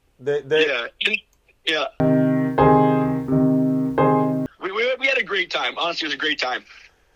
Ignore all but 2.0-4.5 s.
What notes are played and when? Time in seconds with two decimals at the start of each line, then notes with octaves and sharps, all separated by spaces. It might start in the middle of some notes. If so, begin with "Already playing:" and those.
Already playing: C3 D#3
2.58 C3 D#3 G#4 C5
3.28 C3 D#3
3.98 C3 D#3 G#4 C5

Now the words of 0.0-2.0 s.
they, they, yeah, yeah.